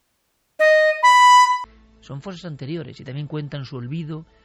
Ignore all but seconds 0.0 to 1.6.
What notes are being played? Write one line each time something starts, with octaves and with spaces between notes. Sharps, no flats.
D#5
B5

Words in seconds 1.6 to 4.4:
son fosas anteriores y también cuentan su olvido,